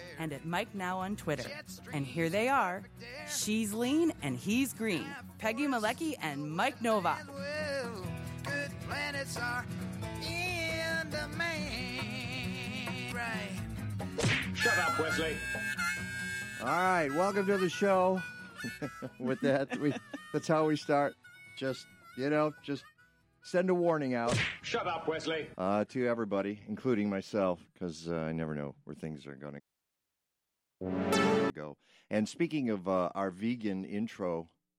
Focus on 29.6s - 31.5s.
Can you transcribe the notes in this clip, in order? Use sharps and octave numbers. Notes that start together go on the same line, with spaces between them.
F#2 A2 C#3 G3
A4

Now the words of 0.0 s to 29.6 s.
and at Mike Now on Twitter. And here they are. She's lean and he's green. Peggy Malecki and Mike Nowak. Good planets are in the main. Shut up, Wesley. All right, welcome to the show. With that, we that's how we start. Just you know, just send a warning out Shut up, Wesley. uh, to everybody, including myself, because uh, I never know where things are going to